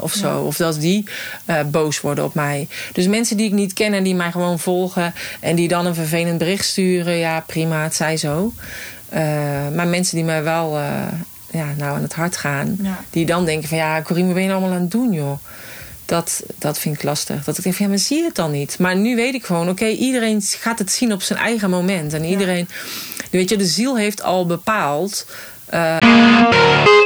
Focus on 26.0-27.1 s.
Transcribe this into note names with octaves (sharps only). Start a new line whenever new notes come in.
G#3 A#3 B3
D2 F#3 A#4
G#4 C5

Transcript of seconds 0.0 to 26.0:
of zo. Ja. Of dat die eh, boos worden op mij. Dus mensen die ik niet ken en die mij gewoon volgen en die dan een vervelend bericht sturen, ja prima, het zij zo. Eh, maar mensen die mij wel eh, ja, nou aan het hart gaan, Ja. die dan denken van ja, Corine, wat ben je nou allemaal aan het doen joh? Dat, dat vind ik lastig. Dat ik denk van ja, maar zie je het dan niet? Maar nu weet ik gewoon, oké, iedereen gaat het zien op zijn eigen moment. En iedereen, weet je, de ziel heeft al bepaald,